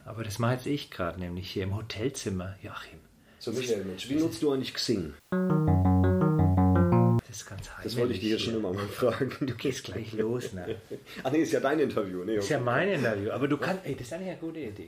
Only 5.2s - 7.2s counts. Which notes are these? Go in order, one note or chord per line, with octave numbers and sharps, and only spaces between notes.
F#3
D#3
F#2
F#2
F#3
D#3
F#2
F#2
F3
A#2